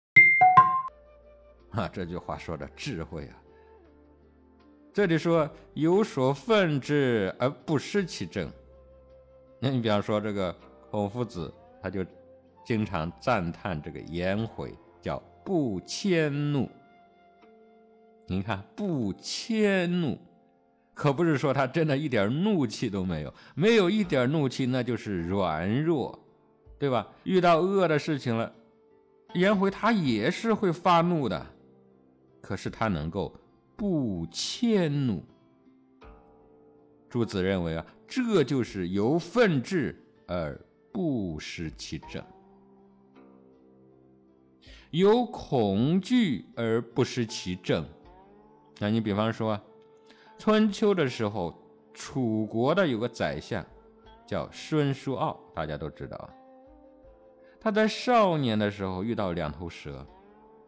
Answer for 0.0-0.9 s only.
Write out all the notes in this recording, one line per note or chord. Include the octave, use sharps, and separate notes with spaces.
C7
F#5
C6